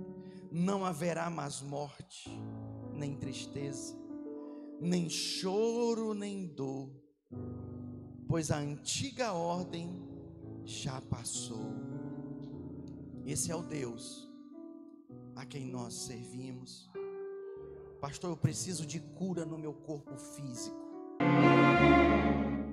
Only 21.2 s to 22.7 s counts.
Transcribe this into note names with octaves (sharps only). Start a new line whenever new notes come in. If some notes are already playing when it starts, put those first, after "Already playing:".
Already playing: C#3 F3 B3 D4
F4 F5
D2 D3 G#3 C#4